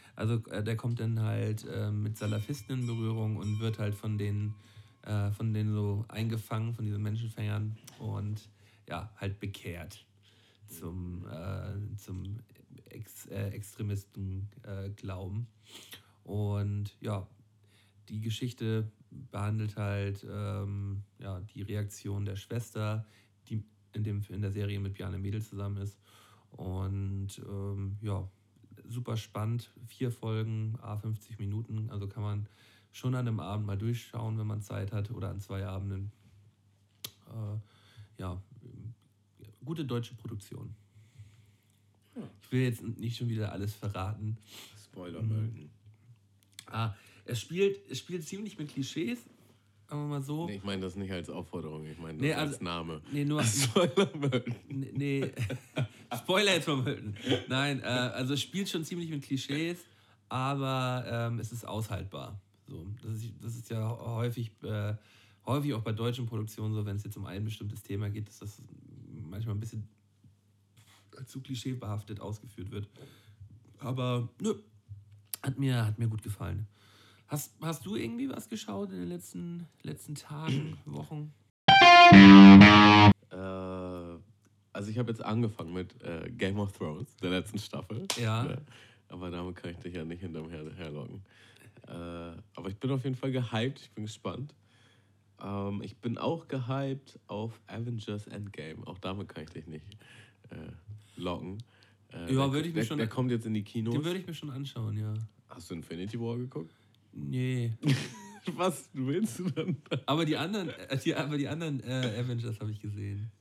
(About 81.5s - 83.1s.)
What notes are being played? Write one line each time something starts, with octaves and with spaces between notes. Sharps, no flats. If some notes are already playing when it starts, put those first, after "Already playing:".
G5
F4
G2
G#2